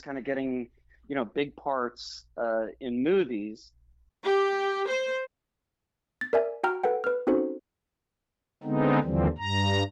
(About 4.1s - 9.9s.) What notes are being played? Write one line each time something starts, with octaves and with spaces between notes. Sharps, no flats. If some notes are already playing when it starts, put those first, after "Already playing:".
G4
C5
A6
A#4 D5 E5 G#5
F#4 G5 A#5 F6
A4 B4 F#5 G5
B4 F6
C4 C#4 D#4 F#4 A4 C5
D3 G#3 B3 C4 D#4
D#2 D3 E3 F3 G3 C4
G2 A#5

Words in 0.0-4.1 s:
kind of getting you know big parts uh, in movies